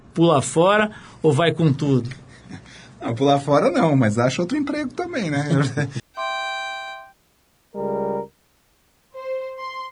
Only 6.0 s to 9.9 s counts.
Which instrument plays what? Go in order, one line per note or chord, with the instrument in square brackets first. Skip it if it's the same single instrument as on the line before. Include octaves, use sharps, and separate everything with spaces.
[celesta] E5 C6 D6 [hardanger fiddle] G5
[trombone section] C#2 G3 G#3 A#4
[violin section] C5
C6